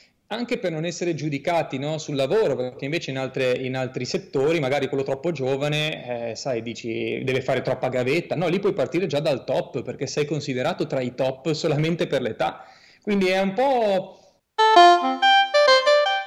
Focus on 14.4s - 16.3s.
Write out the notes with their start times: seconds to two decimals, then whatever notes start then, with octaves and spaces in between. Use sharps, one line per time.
14.59 A4
14.76 F4
15.03 C4
15.22 G5
15.54 D5
15.67 C5
15.86 D5
16.06 G5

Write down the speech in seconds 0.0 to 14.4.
anche per non essere giudicati no, sul lavoro, perché invece in, altre, in, altri settori, magari quello troppo giovane, eh, sai, dici deve fare troppa gavetta, no, lì puoi partire già dal top perché sei considerato tra i top solamente per l'età. Quindi è un po'